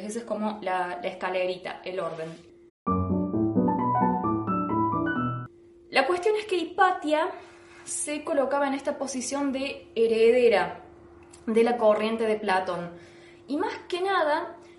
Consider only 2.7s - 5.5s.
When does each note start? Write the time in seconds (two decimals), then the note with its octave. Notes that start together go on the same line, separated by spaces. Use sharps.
2.87 F#2 D6
3.10 F#3 D4
3.33 A2
3.55 F#3 B3 D4
3.68 A5
3.78 B2 B5
3.95 F#5
4.01 F#3 B3 A5
4.23 A2 D6
4.47 F#3 D4 E6
4.69 A2 B5
4.92 E3 D4 D6
5.06 F#6
5.15 B2 E6